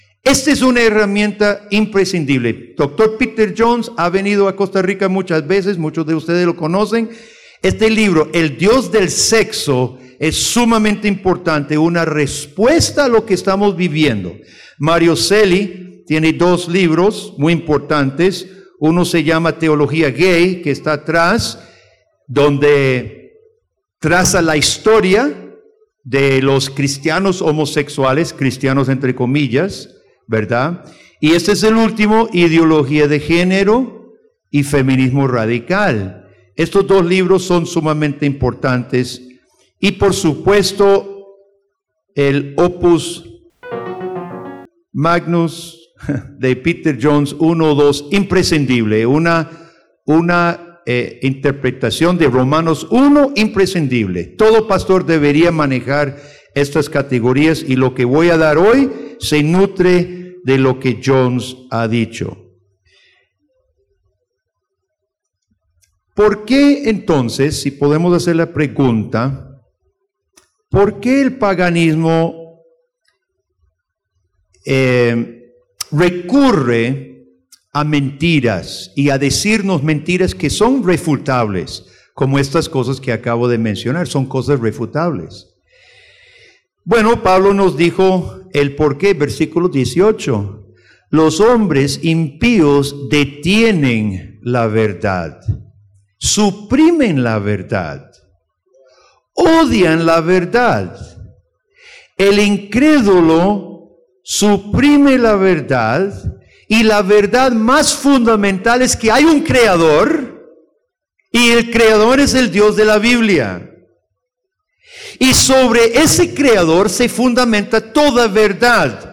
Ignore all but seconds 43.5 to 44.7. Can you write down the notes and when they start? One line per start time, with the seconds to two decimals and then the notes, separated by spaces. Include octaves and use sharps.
43.63 B4
43.71 A#2 F#3 A#3 A#4
43.86 F#3 F#4
44.01 F#3 F#4
44.15 F3 F4
44.30 A#2 F#3 A#3 C#4
44.45 C#4